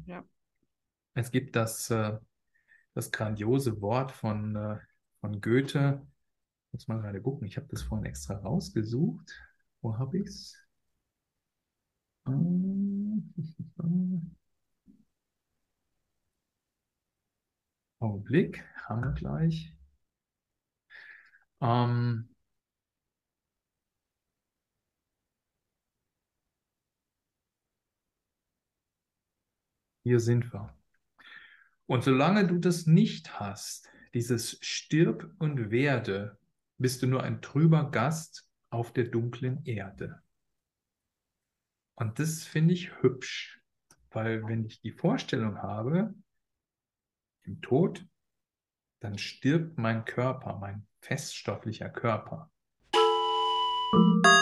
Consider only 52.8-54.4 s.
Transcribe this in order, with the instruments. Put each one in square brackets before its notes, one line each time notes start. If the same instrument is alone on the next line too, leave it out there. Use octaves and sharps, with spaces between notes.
[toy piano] F4 A4 E6 [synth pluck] G#5 [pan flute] B5
[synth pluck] F3 G#3 A3 [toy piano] A#4 D6
[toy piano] G4 E5 [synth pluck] F5 [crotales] D#6 G#6